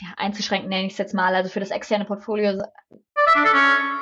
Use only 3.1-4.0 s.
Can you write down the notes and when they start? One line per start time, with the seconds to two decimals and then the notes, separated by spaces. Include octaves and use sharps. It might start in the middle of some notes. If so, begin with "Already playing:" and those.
3.18 D5
3.27 E5
3.36 D4
3.45 A4
3.54 C#4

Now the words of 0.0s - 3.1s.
einzuschränken, nenne ich es jetzt mal. Also für das externe Portfolio